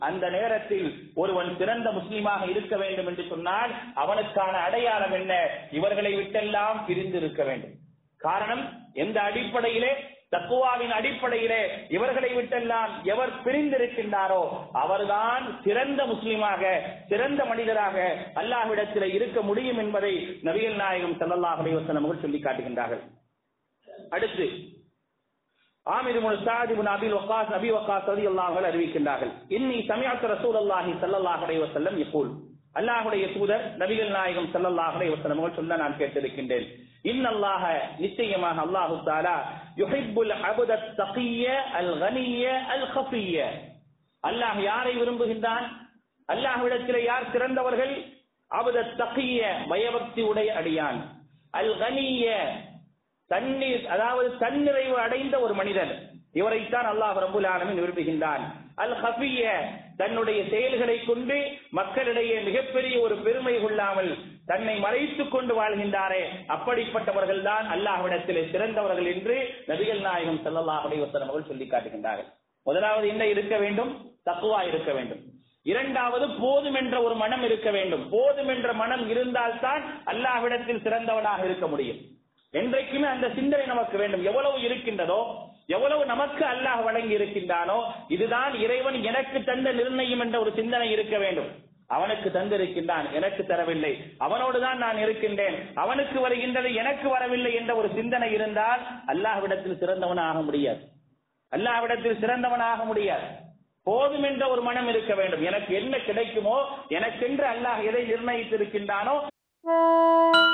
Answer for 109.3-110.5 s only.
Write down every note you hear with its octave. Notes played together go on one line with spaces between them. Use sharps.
E4
F6 F#7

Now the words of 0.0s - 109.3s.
அந்த நேரத்தில் ஒருவன் சிறந்த முஸ்லீமாக இருக்க வேண்டும் என்று சொன்னால் அவனுக்கான அடையாளம் என்ன? இவர்களை விட்டெல்லாம் பிரிந்து இருக்க வேண்டும். காரணம் எந்த அடிப்படையிலே தக்குவாவின் அடிப்படையிலே இவர்களை விட்டெல்லாம் எவர் பிரிந்திருக்கின்றாரோ அவர்தான் சிறந்த முஸ்லிமாக சிறந்த மனிதராக அல்லாஹ்விடத்தில் இருக்க முடியும் என்பதை நபிகள் நாயகம் ஸல்லல்லாஹு அலைஹி அவர்கள் சொல்லி காட்டுகின்றார்கள். அடுத்து ஆமிர் இப்னு சாத் வக்காஸ் அபி வக்காஸ் அதி அல்லாஹர்கள் அறிவிக்கின்றார்கள். இன்னி சமயத்து ரசூல் அல்லாஹி அலைஹி வஸல்லம் இப்போல் அல்லாஹுடைய தூதர் நபிகள் நாயகம் ஸல்லல்லாஹு அலைஹி அவர்கள் சொல்ல நான் கேட்டிருக்கின்றேன். இன்னல்லாஹ நிச்சயமாக அல்லாஹு தாலா யுஹிப்புல் அபத தகிய அல் கனிய அல் ஹஃபிய அல்லாஹ் யாரை விரும்புகின்றான்? அல்லாஹ்விடத்தில் யார் சிறந்தவர்கள்? அபுத தகிய பயபக்தி உடைய அடியான். அல் கனிய தண்ணீர் அதாவது தன்னிறைவு அடைந்த ஒரு மனிதன். இவரைத்தான் அல்லாஹ் ரபுல் ஆலமின் விரும்புகின்றான். அல் ஹபிய தன்னுடைய செயல்களை கொண்டு மக்களிடையே மிகப்பெரிய ஒரு பெருமை கொள்ளாமல் தன்னை மறைத்துக் கொண்டு வாழ்கின்றாரே. அப்படிப்பட்டவர்கள் தான் அல்லாஹ்விடத்திலே சிறந்தவர்கள் என்று நபிகள் நாயகம் ஸல்லல்லாஹு அலைஹி அவர்கள் சொல்லி காட்டுகின்றார்கள். முதலாவது என்ன இருக்க வேண்டும்? தக்குவா இருக்க வேண்டும். இரண்டாவது போதும் என்ற ஒரு மனம் இருக்க வேண்டும். போதும் என்ற மனம் இருந்தால்தான் அல்லாஹ்விடத்தில் சிறந்தவனாக இருக்க முடியும். என்றைக்குமே அந்த சிந்தனை நமக்கு வேண்டும். எவ்வளவு இருக்கின்றதோ எவ்வளவு நமக்கு அல்லாஹ் வழங்கி இருக்கின்றானோ இதுதான் இறைவன் எனக்கு தந்த நிர்ணயம் என்ற ஒரு சிந்தனை இருக்க வேண்டும். அவனுக்கு தந்திருக்கின்றான் எனக்கு தரவில்லை. அவனோடுதான் நான் இருக்கின்றேன். அவனுக்கு வருகின்றது எனக்கு வரவில்லை என்ற ஒரு சிந்தனை இருந்தால் அல்லாஹ்விடத்தில் சிறந்தவனாக முடியாது. அல்லாஹ்விடத்தில் சிறந்தவனாக முடியாது. போதும் என்ற ஒரு மனம் இருக்க வேண்டும். எனக்கு என்ன கிடைக்குமோ எனக்கென்று அல்லாஹ் எதை நிர்ணயித்திருக்கின்றானோ